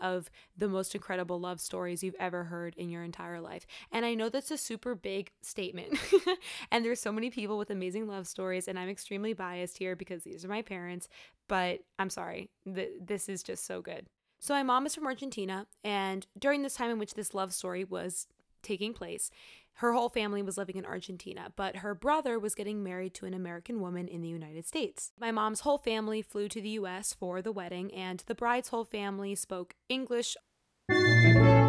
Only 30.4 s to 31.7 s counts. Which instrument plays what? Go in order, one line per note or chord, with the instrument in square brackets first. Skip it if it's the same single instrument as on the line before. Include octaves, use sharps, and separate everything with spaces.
[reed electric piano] G#2 D#4 [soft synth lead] F#4 [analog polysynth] A6 C7
[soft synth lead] A#2
[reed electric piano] F3 G3 E4
[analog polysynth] B1 C#4 A4 [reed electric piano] C#5